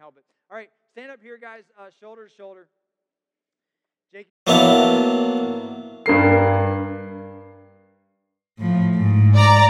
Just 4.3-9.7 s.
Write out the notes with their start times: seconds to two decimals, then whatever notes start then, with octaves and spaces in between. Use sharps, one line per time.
4.47 F#3 A#3 B3 D4 E4
6.06 G2 A#4 C7
8.59 A2 F3
8.95 G#2
9.36 D5 A#5